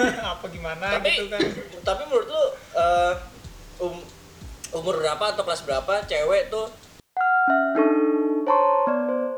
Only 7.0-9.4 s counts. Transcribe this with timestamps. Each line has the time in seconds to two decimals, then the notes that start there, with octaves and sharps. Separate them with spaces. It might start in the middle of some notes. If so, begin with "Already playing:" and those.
7.17 F#5 F6
7.48 C#4 E5
7.75 D4 D#4 A4 C#6
8.47 C5 C#5 A5 A#5 C6 C#6
8.87 B3 D5
9.09 C5